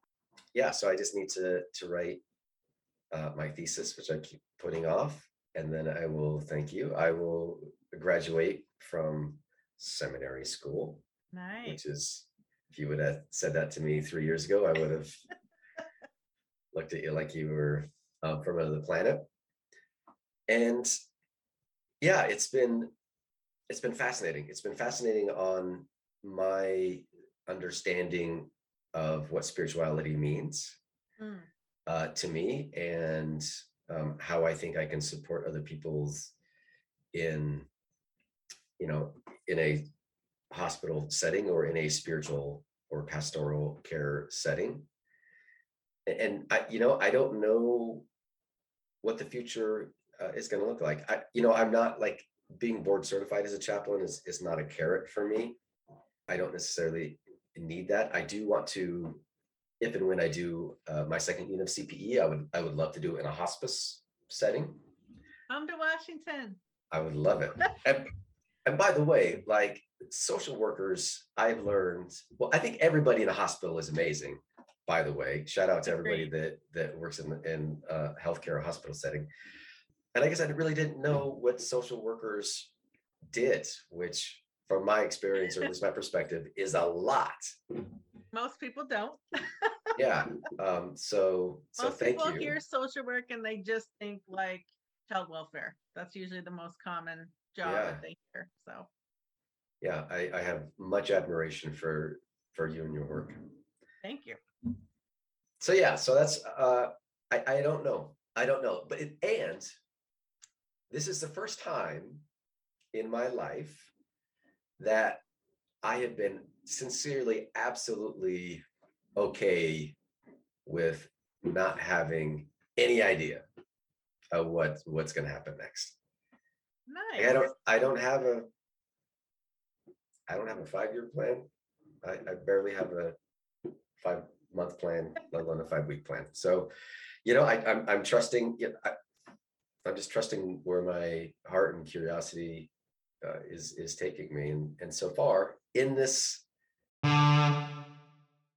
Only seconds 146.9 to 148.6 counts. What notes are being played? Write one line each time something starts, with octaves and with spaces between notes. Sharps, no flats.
D3